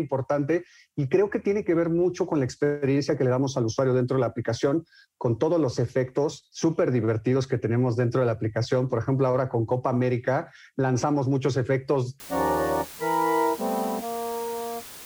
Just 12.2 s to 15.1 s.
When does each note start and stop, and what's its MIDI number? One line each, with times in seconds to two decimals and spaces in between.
12.31 12.81 39
12.31 12.81 53
12.31 12.81 61
12.31 12.81 74
12.31 12.81 78
12.31 12.81 82
13.01 13.53 52
13.01 13.53 70
13.01 13.53 83
13.59 13.98 55
13.59 13.98 57
13.59 13.98 59
13.59 13.98 60
14.01 14.78 58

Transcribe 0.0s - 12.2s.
importante. Y creo que tiene que ver mucho con la experiencia que le damos al usuario dentro de la aplicación, con todos los efectos súper divertidos que tenemos dentro de la aplicación. Por ejemplo, ahora con Copa América lanzamos muchos efectos